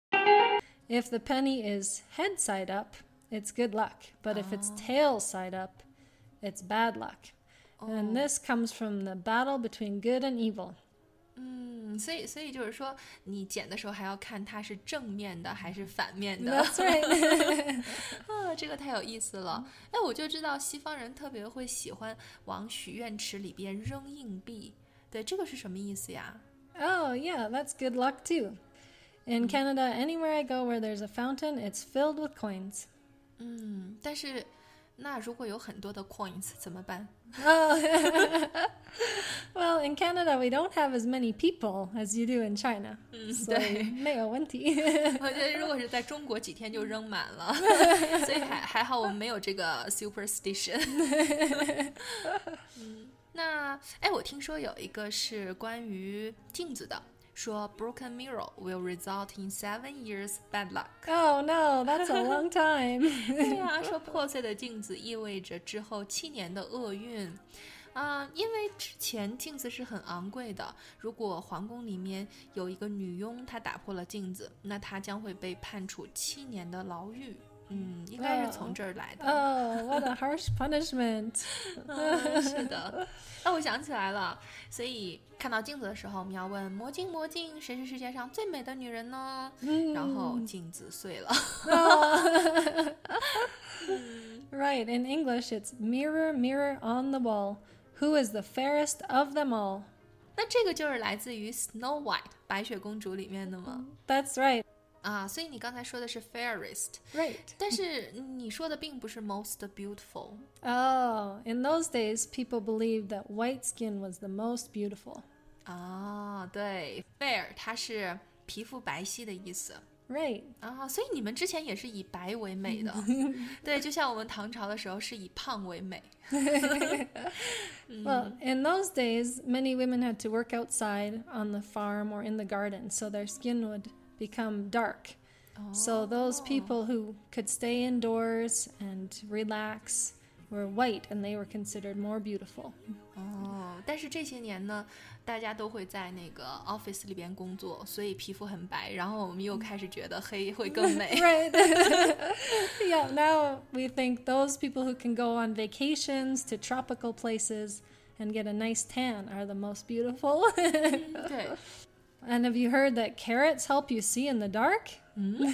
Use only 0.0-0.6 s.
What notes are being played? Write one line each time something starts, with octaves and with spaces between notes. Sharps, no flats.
G4
G#4
A#4